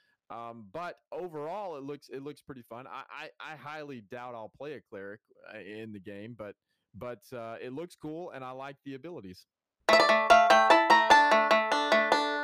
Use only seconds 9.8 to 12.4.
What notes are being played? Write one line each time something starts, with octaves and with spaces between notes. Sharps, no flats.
A3 E5
D5
A3
A3 F5
A3 G5
E4 A5
A3 A#5
D4 A5
A3
A3
D4
A3
D4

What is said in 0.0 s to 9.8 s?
Um, but overall, it looks it looks pretty fun. I, I I highly doubt I'll play a cleric uh, in the game, but but uh, it looks cool and I like the abilities.